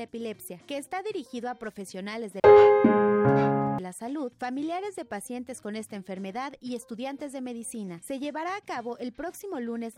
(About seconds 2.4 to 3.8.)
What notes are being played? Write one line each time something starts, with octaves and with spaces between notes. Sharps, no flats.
G#4 C5
G#3
C#3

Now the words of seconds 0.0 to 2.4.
Epilepsia, que está dirigido a profesionales de